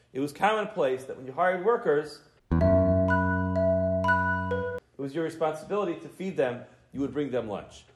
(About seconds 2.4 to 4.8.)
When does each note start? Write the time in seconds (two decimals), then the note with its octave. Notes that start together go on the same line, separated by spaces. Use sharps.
2.52 E2
2.61 F#2 E5
3.08 B5 F#6
3.56 E5
4.04 B5 F#6
4.51 B4